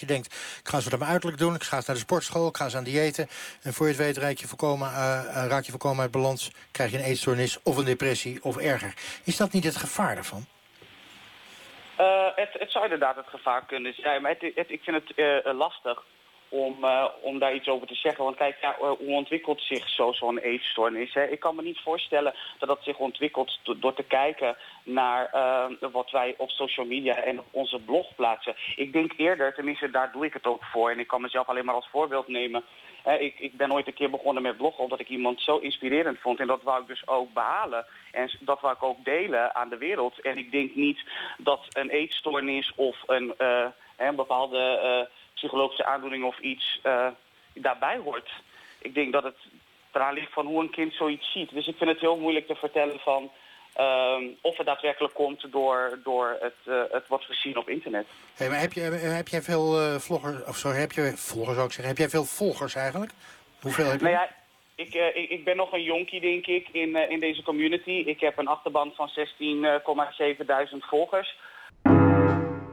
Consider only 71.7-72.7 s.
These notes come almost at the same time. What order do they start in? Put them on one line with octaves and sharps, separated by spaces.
G2 E3 C#3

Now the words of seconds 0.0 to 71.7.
Je denkt, ik ga eens wat aan uiterlijk doen. Ik ga naar de sportschool. Ik ga eens aan diëten. En voor je het weet raak je volkomen, eh, eh, raak je volkomen uit balans. Krijg je een eetstoornis of een depressie of erger. Is dat niet het gevaar daarvan? Eh, het, het zou inderdaad het gevaar kunnen zijn, maar het, ik vind het eh, lastig om, eh, om daar iets over te zeggen. Want kijk, ja, eh, hoe ontwikkelt zich zo- zo'n eetstoornis? Hè? Ik kan me niet voorstellen dat dat zich ontwikkelt do- door te kijken naar eh, wat wij op social media en op onze blog plaatsen. Ik denk eerder, tenminste daar doe ik het ook voor, en ik kan mezelf alleen maar als voorbeeld nemen. Ik, ik ben ooit een keer begonnen met bloggen omdat ik iemand zo inspirerend vond. En dat wou ik dus ook behalen. En dat wou ik ook delen aan de wereld. En ik denk niet dat een eetstoornis of een, een bepaalde psychologische aandoening of iets eh, daarbij hoort. Ik denk dat het eraan ligt van hoe een kind zoiets ziet. Dus ik vind het heel moeilijk te vertellen van... Ehm, of het daadwerkelijk komt door, door het, uh, het wordt gezien op internet. Hey, maar heb, je, heb jij veel uh, vloggers, of sorry, heb je volgers ook zeggen, heb jij veel volgers eigenlijk? Hoeveel heb je? Nou ja, ik, uh, ik, ik, ben nog een jonkie, denk ik, in, in deze community. Ik heb een achterban van 16,7 volgers.